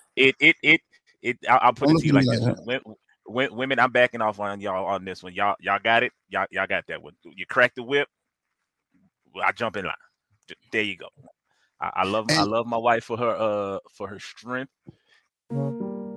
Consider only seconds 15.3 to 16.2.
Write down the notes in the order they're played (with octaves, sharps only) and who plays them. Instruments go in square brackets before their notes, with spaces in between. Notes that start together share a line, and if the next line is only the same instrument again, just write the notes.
[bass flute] C#3 [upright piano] A#3
[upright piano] G3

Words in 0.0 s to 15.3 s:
it it it it. I'll, I'll put Don't it to you like me this: like Wo- wo- women, I'm backing off on y'all on this one. Y'all y'all got it. Y'all y'all got that one. You crack the whip. I jump in line. There you go. I, I love I love my wife for her uh for her strength